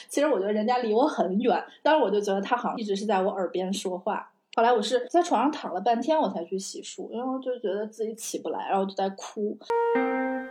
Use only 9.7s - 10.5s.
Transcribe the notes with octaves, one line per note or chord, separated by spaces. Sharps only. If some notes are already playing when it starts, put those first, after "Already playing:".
Already playing: A#4
C4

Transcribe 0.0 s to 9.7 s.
其实我觉得人家离我很远，但是我就觉得他好像一直是在我耳边说话。后来我是在床上躺了半天，我才去洗漱，然后就觉得自己起不来，然后就在哭。